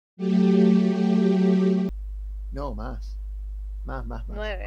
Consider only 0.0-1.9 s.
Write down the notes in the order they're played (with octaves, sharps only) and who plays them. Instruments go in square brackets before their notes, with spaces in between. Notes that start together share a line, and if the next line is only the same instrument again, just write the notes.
[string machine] F#3 A3 G4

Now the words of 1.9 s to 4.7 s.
No, más. Más, más, más. Nueve.